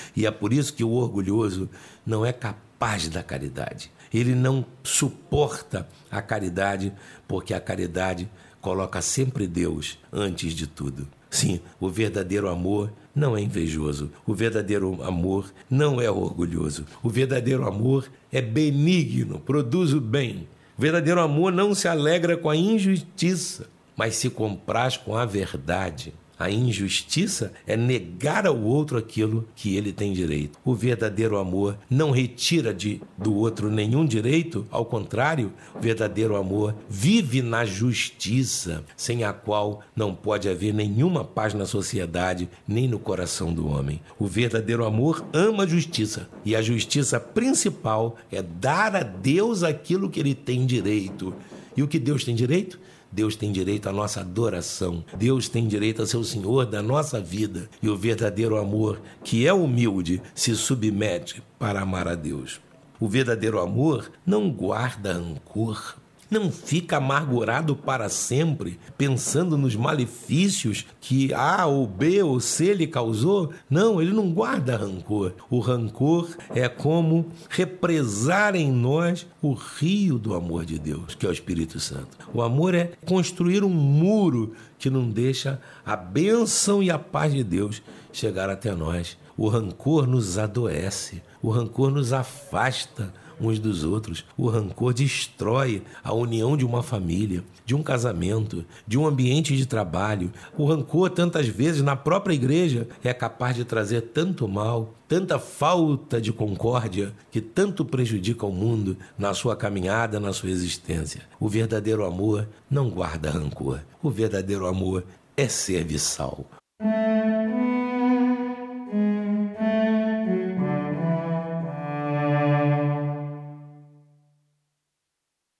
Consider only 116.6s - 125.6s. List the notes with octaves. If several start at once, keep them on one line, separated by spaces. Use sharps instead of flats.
A3
B3
G#3
A3
F#3
D3
E3
D3